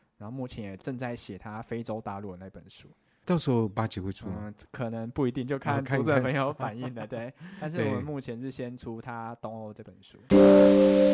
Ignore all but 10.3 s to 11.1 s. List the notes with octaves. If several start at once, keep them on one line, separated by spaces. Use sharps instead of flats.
G3 D4 C5